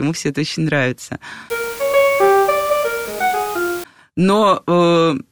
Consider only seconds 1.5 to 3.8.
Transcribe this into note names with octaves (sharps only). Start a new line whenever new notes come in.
A#4
C#5
C#5
G4
D5
D5
A#4
G#3
F#5
G#4
F4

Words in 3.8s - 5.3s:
Но э,